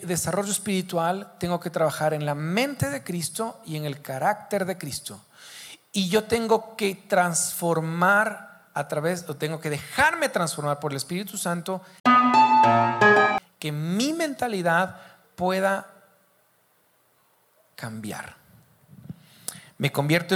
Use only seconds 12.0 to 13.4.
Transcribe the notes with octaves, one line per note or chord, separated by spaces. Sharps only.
B3
A5
A#2
G#3
G5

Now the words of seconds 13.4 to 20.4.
que mi mentalidad pueda cambiar. Me convierto